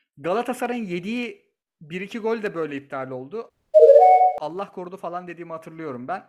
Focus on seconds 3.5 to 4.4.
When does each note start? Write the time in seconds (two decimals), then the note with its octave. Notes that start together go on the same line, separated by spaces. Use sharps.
3.74 D#5
3.81 A#4
3.87 C#5
3.94 D5
4.00 F#5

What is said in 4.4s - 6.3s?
Allah korudu falan dediğimi hatırlıyorum ben.